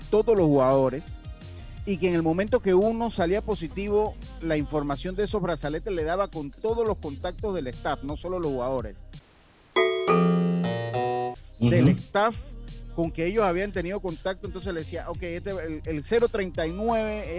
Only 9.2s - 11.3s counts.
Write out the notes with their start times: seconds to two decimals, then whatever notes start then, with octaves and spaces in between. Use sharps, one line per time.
9.76 F#4 A4 E5 C#6
10.08 F2 G#4 A4
10.64 A#2
10.94 B2